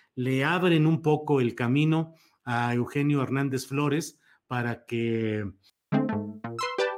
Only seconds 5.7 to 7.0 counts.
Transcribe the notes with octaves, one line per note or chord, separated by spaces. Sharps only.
D3 G#3 A3 C4
G#2 A3
A#2
B4 C6 E6
G4 B4 D5 G5 A5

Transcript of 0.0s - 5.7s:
le abren un poco el camino a Eugenio Hernández Flores para que